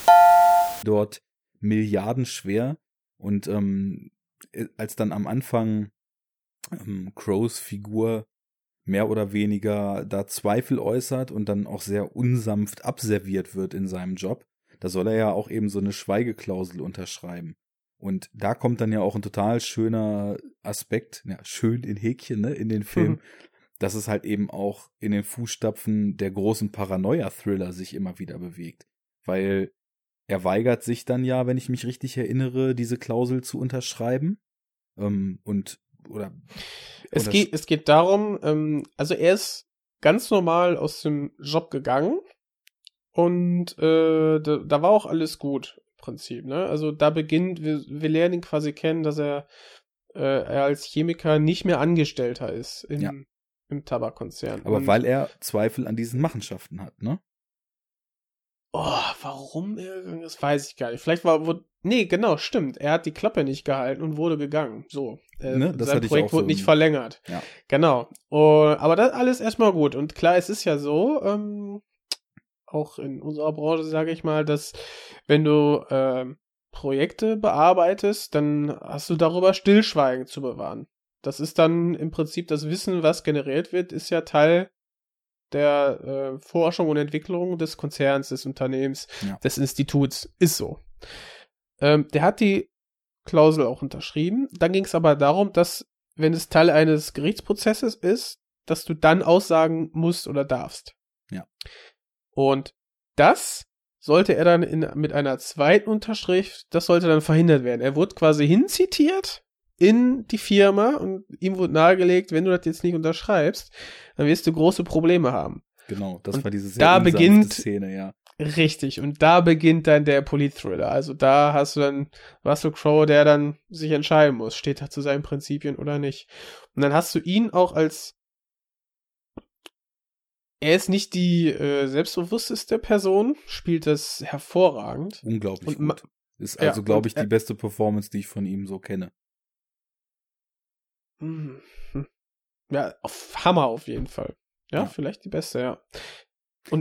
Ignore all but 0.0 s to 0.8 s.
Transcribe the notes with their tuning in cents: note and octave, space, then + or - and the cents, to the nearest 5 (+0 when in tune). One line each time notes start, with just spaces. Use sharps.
F5 +0 A5 +0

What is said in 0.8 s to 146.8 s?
dort milliardenschwer. Und ähm, als dann am Anfang ähm, Crows Figur mehr oder weniger da Zweifel äußert und dann auch sehr unsanft abserviert wird in seinem Job, da soll er ja auch eben so eine Schweigeklausel unterschreiben. Und da kommt dann ja auch ein total schöner Aspekt, ja, schön in Häkchen, ne, in den Film, Mhm. dass es halt eben auch in den Fußstapfen der großen Paranoia-Thriller sich immer wieder bewegt. Weil er weigert sich dann ja, wenn ich mich richtig erinnere, diese Klausel zu unterschreiben. Ähm, und, oder, Es geht, es geht darum, ähm, also er ist ganz normal aus dem Job gegangen und äh, da, da war auch alles gut im Prinzip. Ne? Also da beginnt, wir, wir lernen ihn quasi kennen, dass er, äh, er als Chemiker nicht mehr Angestellter ist im, Ja. im Tabakkonzern. aber Und- weil er Zweifel an diesen Machenschaften hat, ne? Oh, warum er gegangen ist, weiß ich gar nicht. Vielleicht war, wo, nee, genau, stimmt. Er hat die Klappe nicht gehalten und wurde gegangen. So. Äh, Ne, das sein Projekt wurde so nicht verlängert. Ja. Genau. Und, aber das alles erstmal gut. Und klar, es ist ja so, ähm, auch in unserer Branche, sage ich mal, dass wenn du ähm, Projekte bearbeitest, dann hast du darüber Stillschweigen zu bewahren. Das ist dann im Prinzip das Wissen, was generiert wird, ist ja Teil der äh, Forschung und Entwicklung des Konzerns, des Unternehmens, Ja. des Instituts. Ist so. Ähm, der hat die Klausel auch unterschrieben. Dann ging es aber darum, dass, wenn es Teil eines Gerichtsprozesses ist, dass du dann aussagen musst oder darfst. Ja. Und das sollte er dann in, mit einer zweiten Unterschrift, das sollte dann verhindert werden. Er wurde quasi hinzitiert in die Firma und ihm wurde nahegelegt, wenn du das jetzt nicht unterschreibst, dann wirst du große Probleme haben. Genau, das Und war diese sehr da beginnt- Szene, ja. Richtig, und da beginnt dann der Polit-Thriller. Also da hast du dann Russell Crowe, der dann sich entscheiden muss, steht er zu seinen Prinzipien oder nicht. Und dann hast du ihn auch als er ist nicht die äh, selbstbewussteste Person, spielt das hervorragend. Unglaublich Und gut. Ist Ja, also, glaube und ich, die er- beste Performance, die ich von ihm so kenne. Mhm. Ja, auf Hammer auf jeden Fall. Ja, Ja. vielleicht die beste, ja. Und